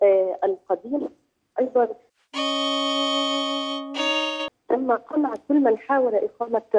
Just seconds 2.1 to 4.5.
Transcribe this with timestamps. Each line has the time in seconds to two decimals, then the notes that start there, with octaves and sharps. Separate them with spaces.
2.34 C#4 D#5 C#6
3.94 D#4 C#5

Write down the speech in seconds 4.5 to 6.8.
تم قمع كل من حاول إقامة